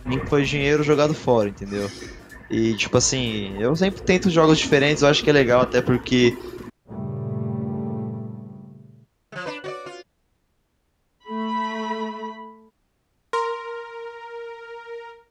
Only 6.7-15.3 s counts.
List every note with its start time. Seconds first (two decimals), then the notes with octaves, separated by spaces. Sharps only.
6.89 G2 A#2 C#3 G3 A3
9.32 F3 G#3
9.46 D4 B4
9.64 F#4 C#5 D5
9.86 F4
11.25 A3 B5
13.33 A#4 C6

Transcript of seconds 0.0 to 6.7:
Mim foi dinheiro jogado fora, entendeu? E, tipo assim, eu sempre tento jogos diferentes, eu acho que é legal, até porque.